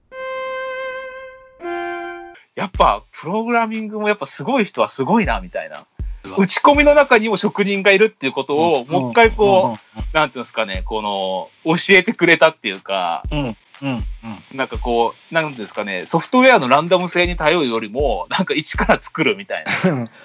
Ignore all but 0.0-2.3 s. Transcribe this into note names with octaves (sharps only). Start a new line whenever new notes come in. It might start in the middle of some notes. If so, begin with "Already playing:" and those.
C5
F4 G5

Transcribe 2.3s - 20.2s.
やっぱプログラミングもやっぱすごい人はすごいな、みたいな。打ち込みの中にも職人がいるっていうことを、うん。もう一回こうう、なんていうんですかね、この、教えてくれたっていうか、うん、うん、うん。なんかこう、なんですかね、ソフトウェアのランダム性に頼るよりも、なんか一から作るみたいな。